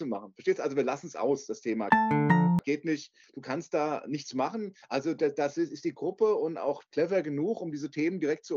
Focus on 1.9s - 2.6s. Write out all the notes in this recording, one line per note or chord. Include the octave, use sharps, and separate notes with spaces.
A3 A5
D3
F3 A#5